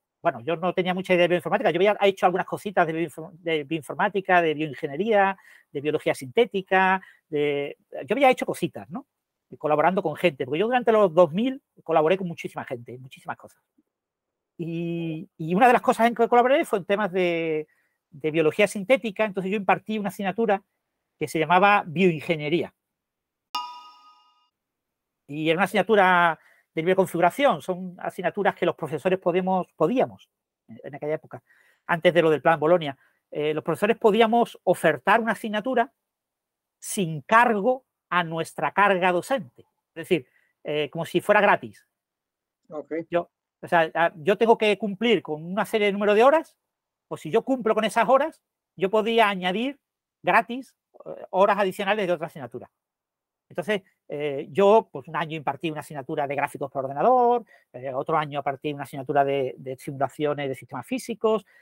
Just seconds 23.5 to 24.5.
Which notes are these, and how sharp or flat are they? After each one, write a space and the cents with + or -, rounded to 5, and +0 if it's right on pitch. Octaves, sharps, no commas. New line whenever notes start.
G#5 +40 B5 -25 D#6 -5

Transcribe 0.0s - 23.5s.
bueno, yo no tenía mucha idea de bioinformática, yo había hecho algunas cositas de, de bioinformática, de bioingeniería, de biología sintética, de, yo había hecho cositas, ¿no? Colaborando con gente, porque yo durante los 2000 colaboré con muchísima gente, muchísimas cosas. Y, una de las cosas en que colaboré fue en temas de, biología sintética, entonces yo impartí una asignatura que se llamaba bioingeniería.